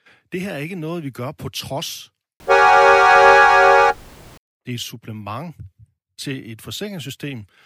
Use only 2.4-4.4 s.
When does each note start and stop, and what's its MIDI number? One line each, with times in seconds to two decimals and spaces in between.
2.49 3.90 67
2.49 3.90 70
2.49 3.90 73
2.49 3.90 78
2.49 3.90 80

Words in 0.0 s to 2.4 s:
Det her er ikke noget, vi gør på trods.